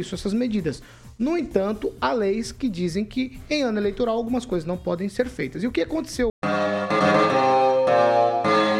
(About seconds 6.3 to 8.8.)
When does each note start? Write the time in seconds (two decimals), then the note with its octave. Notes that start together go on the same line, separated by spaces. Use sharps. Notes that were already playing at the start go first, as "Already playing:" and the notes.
6.43 G2
6.90 G#2
7.01 G2
7.14 G#2
7.30 C3
7.87 A#2
8.44 G#2